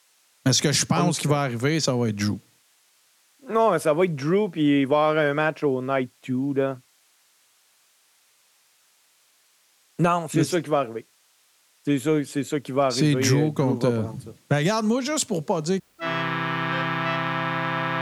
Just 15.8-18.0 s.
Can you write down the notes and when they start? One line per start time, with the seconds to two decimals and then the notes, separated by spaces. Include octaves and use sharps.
16.00 C3 E3 E5
16.70 C5
17.04 E5